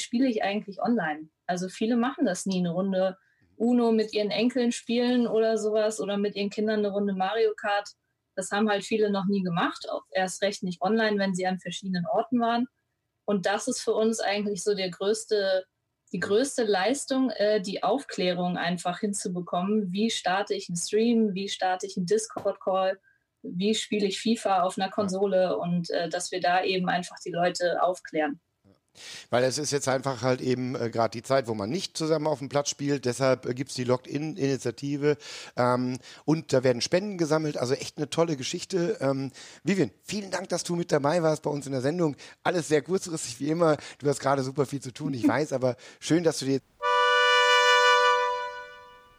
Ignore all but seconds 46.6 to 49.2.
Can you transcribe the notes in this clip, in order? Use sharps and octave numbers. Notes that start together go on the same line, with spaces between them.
B4 D5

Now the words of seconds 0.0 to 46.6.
spiele ich eigentlich online? Also viele machen das nie, eine Runde Uno mit ihren Enkeln spielen oder sowas oder mit ihren Kindern eine Runde Mario Kart. Das haben halt viele noch nie gemacht, auch erst recht nicht online, wenn sie an verschiedenen Orten waren. Und das ist für uns eigentlich so der größte die größte Leistung, äh, die Aufklärung einfach hinzubekommen. Wie starte ich einen Stream? Wie starte ich einen Discord-Call? Wie spiele ich FIFA auf einer Konsole? Und äh, dass wir da eben einfach die Leute aufklären. Weil es ist jetzt einfach halt eben äh, gerade die Zeit, wo man nicht zusammen auf dem Platz spielt. Deshalb äh, gibt's die Locked-In-Initiative. Ähm, und da werden Spenden gesammelt. Also echt eine tolle Geschichte. Ähm, Vivian, vielen Dank, dass du mit dabei warst bei uns in der Sendung. Alles sehr kurzfristig wie immer. Du hast gerade super viel zu tun, ich weiß, aber schön, dass du dir die